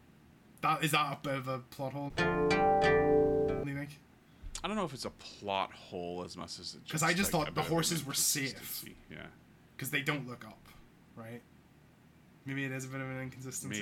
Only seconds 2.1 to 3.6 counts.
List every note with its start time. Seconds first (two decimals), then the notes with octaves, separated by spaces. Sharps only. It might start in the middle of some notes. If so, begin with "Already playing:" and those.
2.17 F2 D3 F3 F4
2.50 G3 G4
2.82 F2 D3 G3 G4
3.48 A2